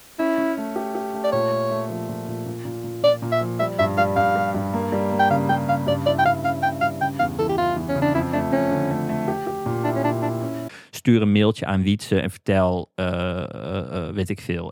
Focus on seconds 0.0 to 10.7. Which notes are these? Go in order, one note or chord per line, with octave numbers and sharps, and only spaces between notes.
C#4 E4
C#4
A3
G4
G4
A3
D5
A#2 C#5
A3
A3
F3
A#2
A#2
A#2
A#2
A#2
A#2 D5
A#2
E5
F3
G3 E5
G2 E5
G3 F5
G2 F5
G3
G2
A#3
G3
A#3
G5
C#3 F5
G3 G5
C#3 F5
G2 D5
E4 D5
G5
G2 F5
C#4 F5
C#4 G5
G2 F5
C#3 G5
E2 F5
E3 A4
G4
E3 F4
E2
C#4
C#3
D4
F2 E4
A3 D4
F2 C#4
D3
A3
A3
G4
G4
A#2
D4 E4
C#4
A#2 D4
D4 E4
C#4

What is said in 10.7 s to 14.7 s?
stuur een mailtje aan Wietse en vertel, eh, eh, weet ik veel.